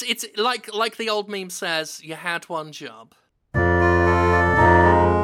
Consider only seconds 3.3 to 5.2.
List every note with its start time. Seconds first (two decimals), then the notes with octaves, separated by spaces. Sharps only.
3.55 F2 D5
3.81 F4
4.06 A4
4.32 D5
4.57 F2 D#4
4.84 G#3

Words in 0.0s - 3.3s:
it's like like the old meme says, you had one job.